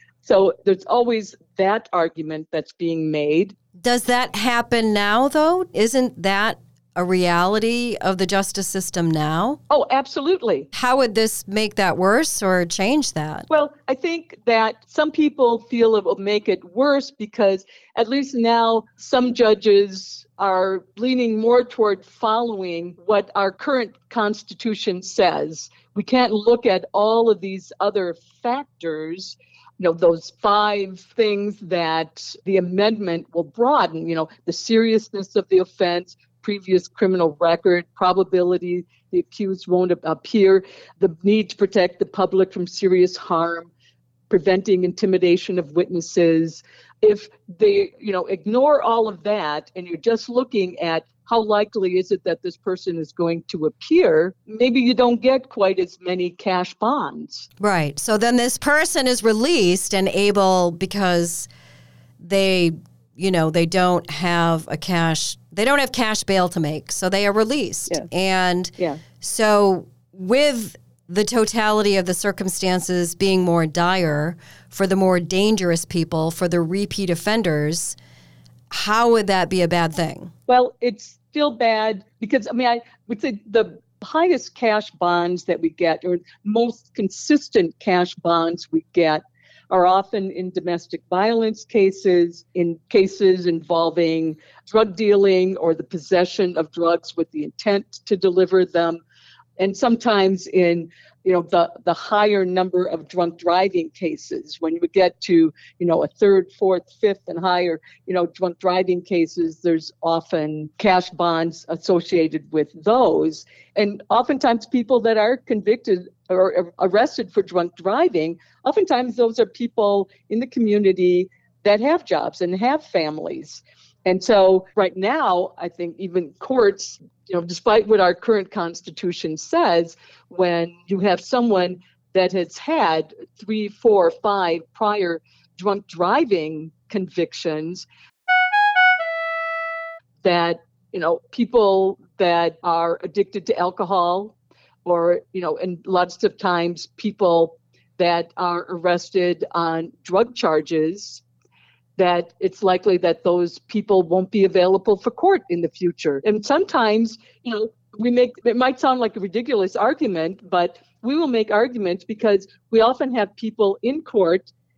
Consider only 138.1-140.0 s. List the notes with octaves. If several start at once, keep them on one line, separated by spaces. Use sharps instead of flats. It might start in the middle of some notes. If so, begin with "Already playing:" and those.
F#5
G#5
F#5
E5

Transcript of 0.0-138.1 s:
So there's always that argument that's being made. Does that happen now, though? Isn't that a reality of the justice system now? Oh, absolutely. How would this make that worse or change that? Well, I think that some people feel it will make it worse because at least now some judges are leaning more toward following what our current Constitution says. We can't look at all of these other factors you know those five things that the amendment will broaden you know the seriousness of the offense previous criminal record, probability the accused won't appear, the need to protect the public from serious harm, preventing intimidation of witnesses. If they, you know, ignore all of that and you're just looking at how likely is it that this person is going to appear, maybe you don't get quite as many cash bonds. Right. So then this person is released and able because they you know they don't have a cash they don't have cash bail to make so they are released yeah. and yeah. so with the totality of the circumstances being more dire for the more dangerous people for the repeat offenders how would that be a bad thing? Well it's still bad because i mean i would say the highest cash bonds that we get or most consistent cash bonds we get are often in domestic violence cases, in cases involving drug dealing or the possession of drugs with the intent to deliver them, and sometimes in you know the the higher number of drunk driving cases when you get to you know a third fourth fifth and higher you know drunk driving cases there's often cash bonds associated with those. And oftentimes people that are convicted or arrested for drunk driving oftentimes those are people in the community that have jobs and have families and so right now, I think even courts, you know, despite what our current constitution says, when you have someone that has had three, four, five prior drunk driving convictions,